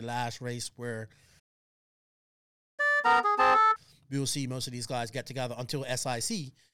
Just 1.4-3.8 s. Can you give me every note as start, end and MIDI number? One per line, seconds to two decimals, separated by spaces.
2.79 2.99 74
3.05 3.19 59
3.05 3.19 70
3.05 3.19 82
3.24 3.34 68
3.38 3.54 60
3.38 3.54 68
3.38 3.54 81
3.54 3.71 69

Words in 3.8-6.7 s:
we will see most of these guys get together until SIC